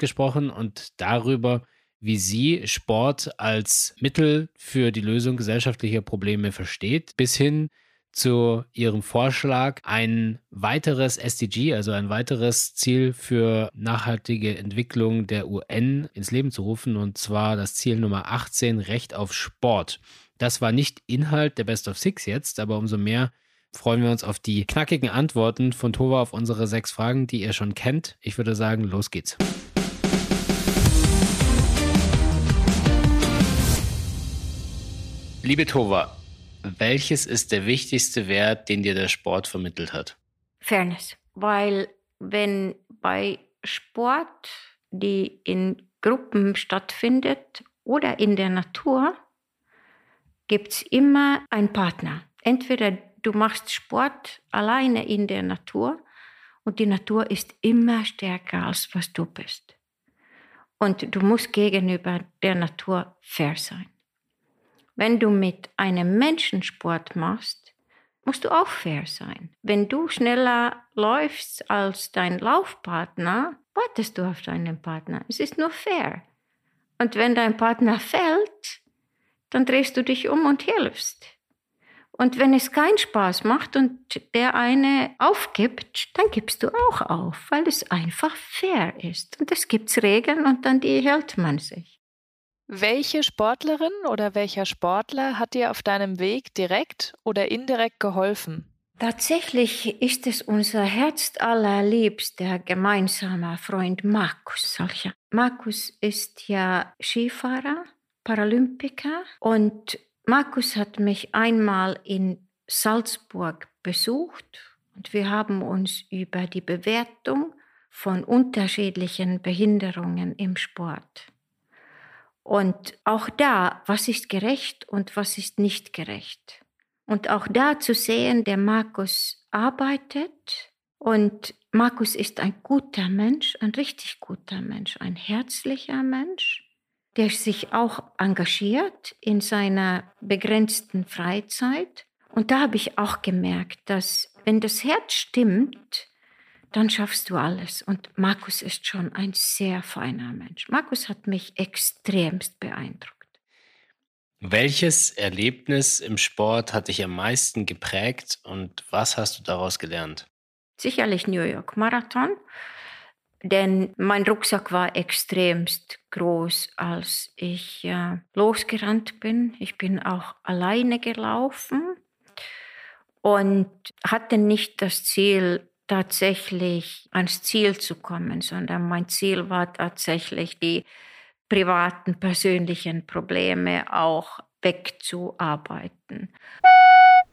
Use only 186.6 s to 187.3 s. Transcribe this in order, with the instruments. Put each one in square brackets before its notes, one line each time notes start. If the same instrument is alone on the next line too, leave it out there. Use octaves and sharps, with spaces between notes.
[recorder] F#5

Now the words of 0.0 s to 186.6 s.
gesprochen und darüber, wie sie Sport als Mittel für die Lösung gesellschaftlicher Probleme versteht, bis hin zu ihrem Vorschlag, ein weiteres SDG, also ein weiteres Ziel für nachhaltige Entwicklung der UN ins Leben zu rufen, und zwar das Ziel Nummer 18, Recht auf Sport. Das war nicht Inhalt der Best of Six jetzt, aber umso mehr freuen wir uns auf die knackigen Antworten von Tova auf unsere sechs Fragen, die ihr schon kennt. Ich würde sagen, los geht's. Liebe Tova, welches ist der wichtigste Wert, den dir der Sport vermittelt hat? Fairness. Weil wenn bei Sport, die in Gruppen stattfindet oder in der Natur, gibt es immer einen Partner. Entweder du machst Sport alleine in der Natur und die Natur ist immer stärker als was du bist. Und du musst gegenüber der Natur fair sein. Wenn du mit einem Menschen Sport machst, musst du auch fair sein. Wenn du schneller läufst als dein Laufpartner, wartest du auf deinen Partner. Es ist nur fair. Und wenn dein Partner fällt, dann drehst du dich um und hilfst. Und wenn es keinen Spaß macht und der eine aufgibt, dann gibst du auch auf, weil es einfach fair ist. Und es gibt Regeln und an die hält man sich. Welche Sportlerin oder welcher Sportler hat dir auf deinem Weg direkt oder indirekt geholfen? Tatsächlich ist es unser herzallerliebster gemeinsamer Freund Markus. Markus ist ja Skifahrer, Paralympiker und Markus hat mich einmal in Salzburg besucht und wir haben uns über die Bewertung von unterschiedlichen Behinderungen im Sport und auch da, was ist gerecht und was ist nicht gerecht. Und auch da zu sehen, der Markus arbeitet und Markus ist ein guter Mensch, ein richtig guter Mensch, ein herzlicher Mensch, der sich auch engagiert in seiner begrenzten Freizeit. Und da habe ich auch gemerkt, dass wenn das Herz stimmt, dann schaffst du alles. Und Markus ist schon ein sehr feiner Mensch. Markus hat mich extremst beeindruckt. Welches Erlebnis im Sport hat dich am meisten geprägt und was hast du daraus gelernt? Sicherlich New York Marathon, denn mein Rucksack war extremst groß, als ich äh, losgerannt bin. Ich bin auch alleine gelaufen und hatte nicht das Ziel, tatsächlich ans Ziel zu kommen, sondern mein Ziel war tatsächlich die privaten, persönlichen Probleme auch wegzuarbeiten.